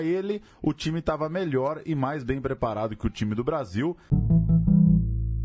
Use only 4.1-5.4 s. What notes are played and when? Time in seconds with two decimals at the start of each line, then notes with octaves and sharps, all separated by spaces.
4.11 A1 A2 D3 F#3
4.30 E3
4.49 E3
4.67 E3 G3
4.87 A1 A2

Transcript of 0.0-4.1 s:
ele, o time estava melhor e mais bem preparado que o time do Brasil,